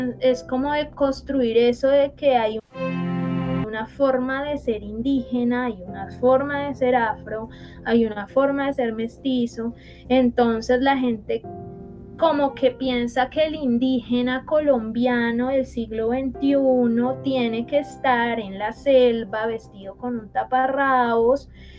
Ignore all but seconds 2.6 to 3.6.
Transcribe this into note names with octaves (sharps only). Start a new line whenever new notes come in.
C2 C3 F3 C4 C5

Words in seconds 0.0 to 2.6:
es, como de construir eso de que hay